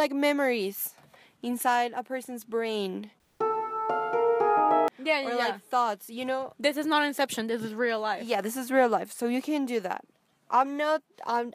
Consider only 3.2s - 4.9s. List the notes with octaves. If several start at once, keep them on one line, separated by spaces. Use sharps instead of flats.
A4
F5
A#4
G#4
D#4
E5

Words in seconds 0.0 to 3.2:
like memories inside a person's brain